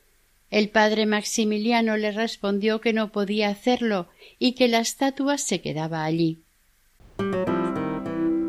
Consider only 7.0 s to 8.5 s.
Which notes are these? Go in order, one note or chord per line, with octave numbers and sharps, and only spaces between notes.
G3
F#3
F3 G3 C4 E4
D#3
E3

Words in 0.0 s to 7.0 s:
El padre Maximiliano le respondió que no podía hacerlo y que la estatua se quedaba allí.